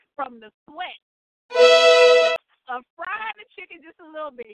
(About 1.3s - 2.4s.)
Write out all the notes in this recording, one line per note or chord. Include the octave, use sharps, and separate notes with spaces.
B4 E5